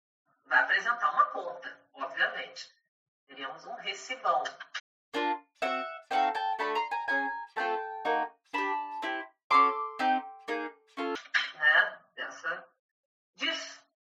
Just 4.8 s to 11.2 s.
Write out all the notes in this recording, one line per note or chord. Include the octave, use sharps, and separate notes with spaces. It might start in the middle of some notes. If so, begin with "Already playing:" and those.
A#3 D4 F4
C4 D#4 F#4 E5 F#5
C4 D#4 F#4 A4 F5 G5
G5 A5
A3 D4 F#4 A4 A5 B5
A#5 C6
G#5 A#5
C#4 E4 G#4 G#5 A#5
A3 C4 F4 A4 G5 A5
A#3 D#4 F#4
D4 G4 A5 B5
C4 E4 G4
C#4 F#4 A4 C6 D6
C4 D#4 G4
A#3 D#4 G#4
C#4 F4 A4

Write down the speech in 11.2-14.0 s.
né? Dessa, disso.